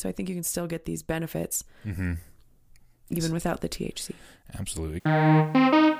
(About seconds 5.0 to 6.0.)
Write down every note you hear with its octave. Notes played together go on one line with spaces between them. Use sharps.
D#3
C4
D#4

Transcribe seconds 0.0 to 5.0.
So I think you can still get these benefits Mm-hmm. even without the THC. Absolutely.